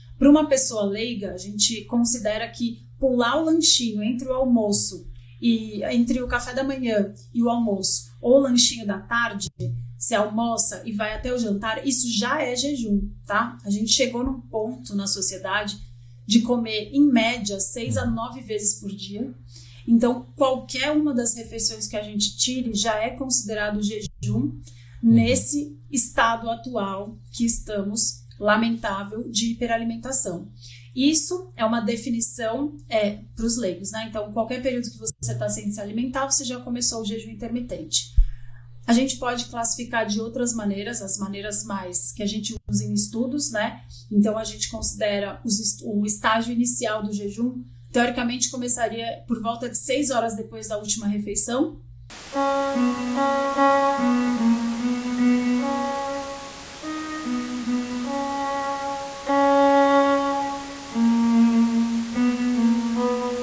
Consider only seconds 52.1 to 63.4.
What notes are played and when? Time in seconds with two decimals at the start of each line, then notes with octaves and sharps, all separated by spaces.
52.33 C#4
52.74 B3
53.16 C#4
53.55 C#4
53.97 B3
54.38 A#3
54.78 B3
55.19 B3
55.60 C#4
56.82 D#4
57.23 B3
57.64 B3
58.05 C#4
59.28 C#4
60.91 A#3
62.14 B3
62.54 A#3
62.95 B3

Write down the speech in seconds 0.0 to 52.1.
Para uma pessoa leiga, a gente considera que pular o lanchinho entre o almoço e entre o café da manhã e o almoço ou o lanchinho da tarde, se almoça e vai até o jantar, isso já é jejum, tá? A gente chegou num ponto na sociedade de comer, em média, seis a nove vezes por dia. Então, qualquer uma das refeições que a gente tire já é considerado jejum nesse estado atual que estamos, lamentável, de hiperalimentação. Isso é uma definição é, para os leigos, né? Então, qualquer período que você está sem se alimentar, você já começou o jejum intermitente. A gente pode classificar de outras maneiras, as maneiras mais que a gente usa em estudos, né? Então, a gente considera os, o estágio inicial do jejum, teoricamente começaria por volta de seis horas depois da última refeição,